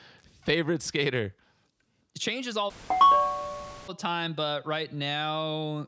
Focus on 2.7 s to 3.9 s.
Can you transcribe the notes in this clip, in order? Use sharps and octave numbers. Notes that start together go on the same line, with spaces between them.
F#5
C#6
D5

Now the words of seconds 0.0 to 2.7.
Favorite skater? It changes all